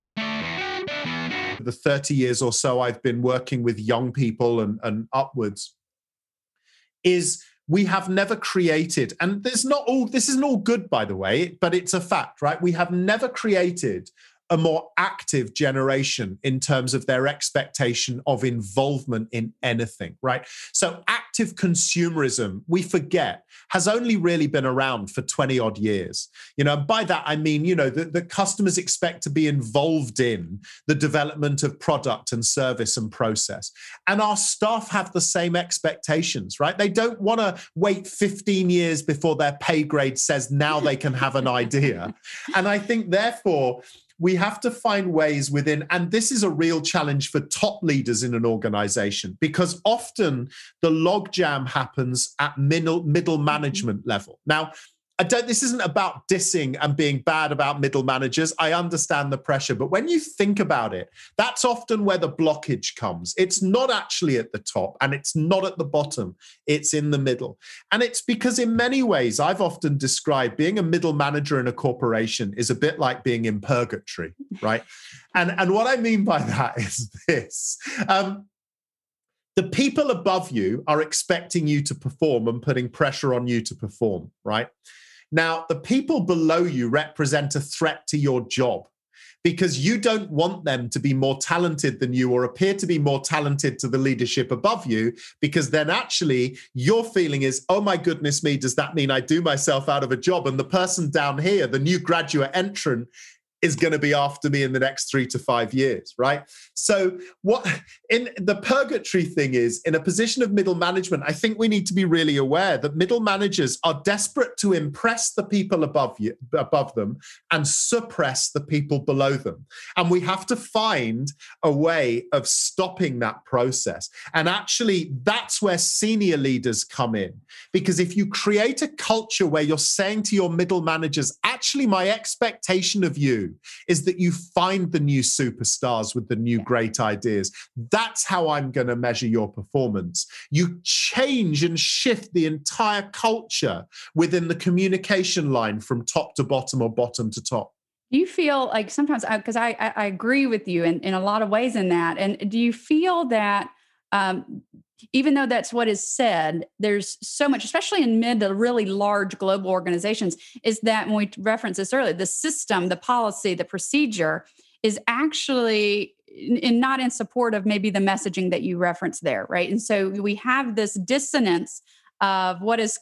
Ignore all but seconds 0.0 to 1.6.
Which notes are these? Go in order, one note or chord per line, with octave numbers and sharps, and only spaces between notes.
A3 D5
E2
F#4 G5
D4 E4
E3 B3
G2 F#4